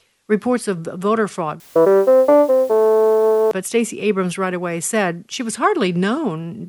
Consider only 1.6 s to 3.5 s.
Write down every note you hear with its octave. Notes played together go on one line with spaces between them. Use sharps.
E3
G3
C4
D4
C4
A3